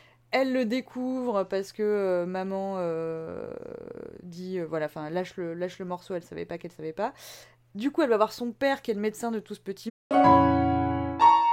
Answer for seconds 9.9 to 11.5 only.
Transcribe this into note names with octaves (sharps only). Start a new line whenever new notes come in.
C#4 D5 D#5 F#5 C#6
F2 A#2 C#3 E4 C#5 B5
A5 A#5 C#6